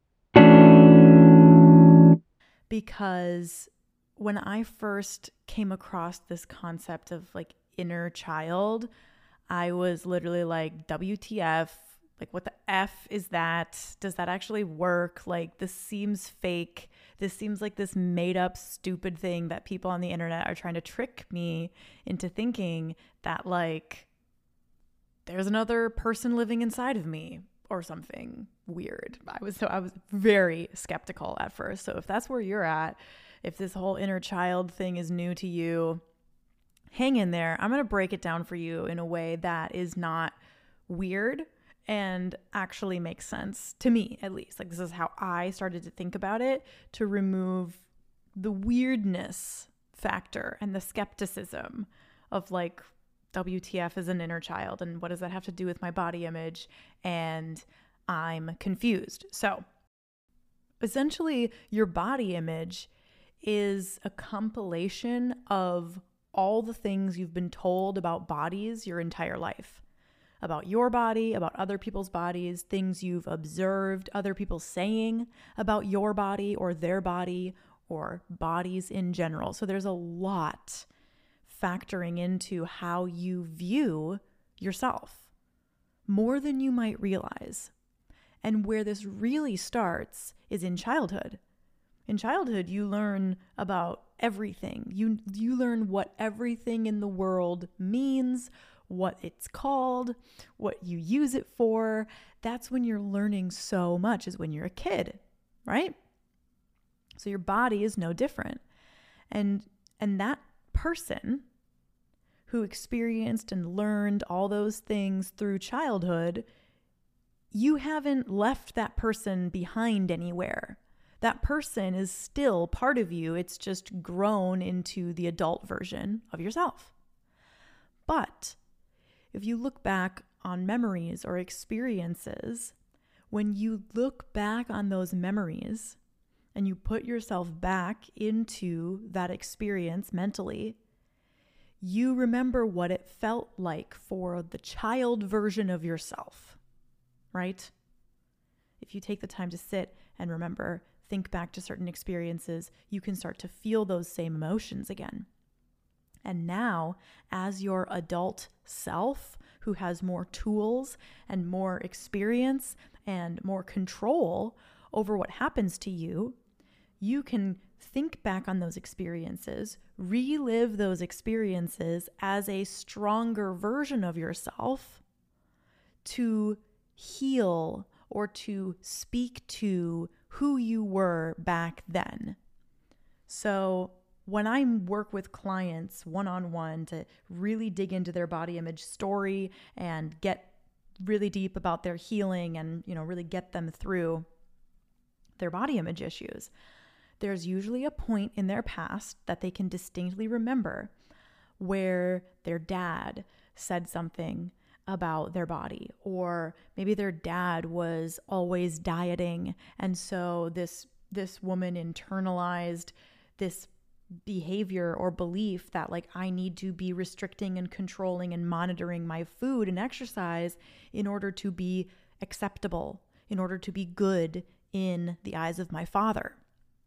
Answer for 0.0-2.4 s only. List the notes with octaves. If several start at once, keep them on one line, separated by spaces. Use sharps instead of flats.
E3 A3 C#4 D4 F#4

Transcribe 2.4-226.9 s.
because when I first came across this concept of like inner child, I was literally like WTF like what the f is that? Does that actually work? Like this seems fake. This seems like this made up stupid thing that people on the internet are trying to trick me into thinking that like there's another person living inside of me or something weird. I was so i was very skeptical at first. So if that's where you're at if this whole inner child thing is new to you hang in there. I'm going to break it down for you in a way that is not weird and actually makes sense to me at least. Like this is how i started to think about it to remove the weirdness factor and the skepticism of like wtf is an inner child and what does that have to do with my body image? And i'm confused. So essentially your body image is a compilation of all the things you've been told about bodies your entire life about your body, about other people's bodies, things you've observed other people saying about your body or their body or bodies in general. So there's a lot factoring into how you view yourself, more than you might realize. And where this really starts is in childhood. In childhood, you learn about everything. You you learn what everything in the world means, what it's called, what you use it for. That's when you're learning so much, is when you're a kid, right? So your body is no different. And and that person who experienced and learned all those things through childhood, you haven't left that person behind anywhere. That person is still part of you. It's just grown into the adult version of yourself. But if you look back on memories or experiences, when you look back on those memories and you put yourself back into that experience mentally, you remember what it felt like for the child version of yourself, right? If you take the time to sit and remember, think back to certain experiences, you can start to feel those same emotions again. And now, as your adult self who has more tools and more experience and more control over what happens to you, you can think back on those experiences, relive those experiences as a stronger version of yourself to heal or to speak to who you were back then. So, when I work with clients one on one to really dig into their body image story and get really deep about their healing and, you know, really get them through their body image issues, there's usually a point in their past that they can distinctly remember where their dad said something about their body or maybe their dad was always dieting. And so this this woman internalized this behavior or belief that like I need to be restricting and controlling and monitoring my food and exercise in order to be acceptable, in order to be good in the eyes of my father.